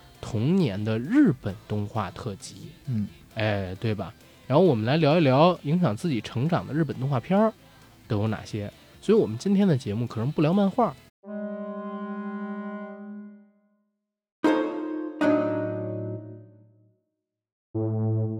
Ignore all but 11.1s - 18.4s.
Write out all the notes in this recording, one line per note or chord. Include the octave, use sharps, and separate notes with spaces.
G3 G#3
D#4 F4 A4 C5 C#5
A2 F#3 D4 D#4
A2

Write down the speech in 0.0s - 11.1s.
童年的日本动画特辑，嗯，哎，对吧？然后我们来聊一聊影响自己成长的日本动画片儿都有哪些。所以，我们今天的节目可能不聊漫画，